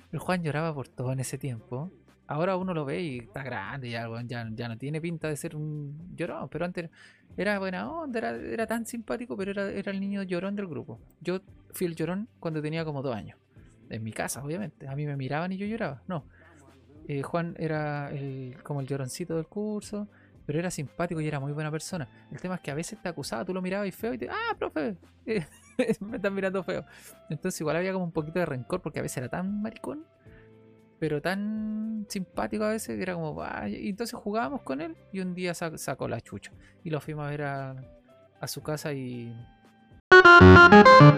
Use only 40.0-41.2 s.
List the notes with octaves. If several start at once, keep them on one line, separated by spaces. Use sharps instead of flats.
F#4
F4
F#2
F4
G#3
C5
D3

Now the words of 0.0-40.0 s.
el Juan lloraba por todo en ese tiempo. Ahora uno lo ve y está grande, ya, ya, no tiene pinta de ser un llorón, pero antes era buena onda, era, era tan simpático, pero era, era el niño llorón del grupo. Yo fui el llorón cuando tenía como dos años. En mi casa, obviamente. A mí me miraban y yo lloraba. No, eh, Juan era como el lloroncito del curso, pero era simpático y era muy buena persona. El tema es que a veces te acusaba, tú lo mirabas y feo y te, ah, profe, me están mirando feo. Entonces igual había como un poquito de rencor porque a veces era tan maricón, pero tan simpático a veces que era como, y entonces jugábamos con él y un día sacó la chucha y lo fuimos a ver a, a su casa y,